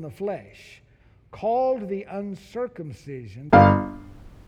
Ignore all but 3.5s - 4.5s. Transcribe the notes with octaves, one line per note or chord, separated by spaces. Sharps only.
G1 F5